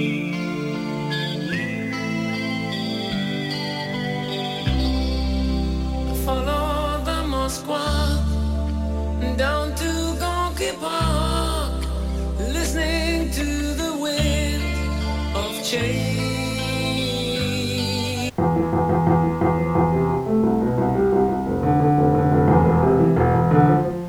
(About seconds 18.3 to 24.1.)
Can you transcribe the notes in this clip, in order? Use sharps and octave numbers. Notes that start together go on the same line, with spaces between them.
E2
E3
E2
E2
E2
E3
E2
F3
E2
C3
C3
A3
C2
B2
C2
G3
C2
C2
F1
D3
D3
F1
D3
F1
E2
E1
C3
E3
E1
E1
D3
F3
F3